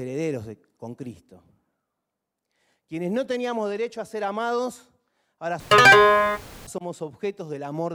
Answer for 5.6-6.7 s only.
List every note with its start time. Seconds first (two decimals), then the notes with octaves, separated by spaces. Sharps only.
5.71 G#3
5.78 B3
5.85 G4
5.92 G#3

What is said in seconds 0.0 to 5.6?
herederos con Cristo. Quienes no teníamos derecho a ser amados, ahora